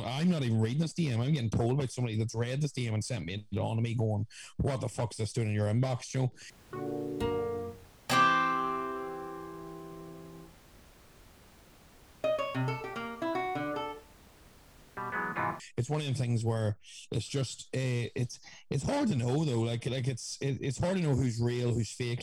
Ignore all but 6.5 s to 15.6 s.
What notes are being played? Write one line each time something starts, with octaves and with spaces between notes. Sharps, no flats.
A#2 D3 F#4
F#2 A#3
E3 C4 G4
D#5
C#5
C3
A4
G4
A#3
E4
F#4
D3
A4
B2 G3
E3 F#3 G#3 B3
G#2 C3 E3 B3 D#4 F4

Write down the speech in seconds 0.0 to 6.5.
I'm not even reading this DM. I'm getting told by somebody that's read this DM and sent me it on to me, going, "What the fuck's this doing in your inbox?" Joe,